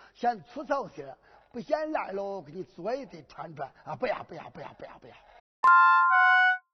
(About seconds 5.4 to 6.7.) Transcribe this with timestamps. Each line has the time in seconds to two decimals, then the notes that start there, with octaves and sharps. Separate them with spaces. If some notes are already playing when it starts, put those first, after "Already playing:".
5.64 A5 C6 F6
6.11 F#5